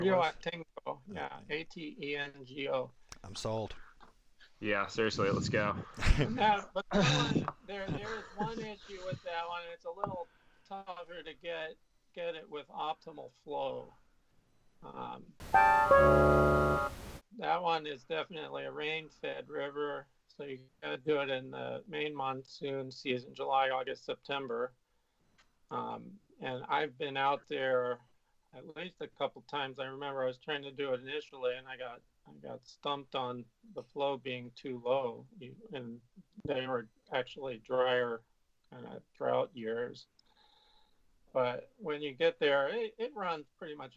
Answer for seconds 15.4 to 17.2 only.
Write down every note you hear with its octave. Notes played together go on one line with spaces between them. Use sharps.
G3 C#4 G#4 G5 A5
D2 C#5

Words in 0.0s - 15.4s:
was? Rio was? Atengo, yeah, A T E N G O. I'm sold. Yeah, seriously, let's go. Yeah, but one, there there is one issue with that one. and It's a little tougher to get get it with optimal flow. Um,